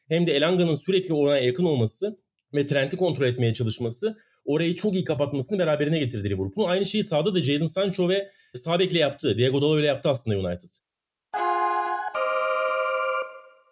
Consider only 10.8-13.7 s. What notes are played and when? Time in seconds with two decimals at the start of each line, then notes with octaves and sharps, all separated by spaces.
11.34 F4 G#4 F#5 G#5
12.15 C5 D#5 D6 F6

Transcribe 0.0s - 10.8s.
Hem de Elanga'nın sürekli oraya yakın olması ve Trent'i kontrol etmeye çalışması orayı çok iyi kapatmasını beraberine getirdi Liverpool. Aynı şeyi sağda da Jadon Sancho ve sağ yaptı. Diego Dalot öyle yaptı aslında United.